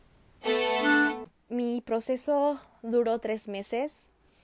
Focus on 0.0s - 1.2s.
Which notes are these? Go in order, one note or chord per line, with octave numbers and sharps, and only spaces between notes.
A3 B3 A4
D4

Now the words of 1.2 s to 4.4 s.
mi proceso duró tres meses.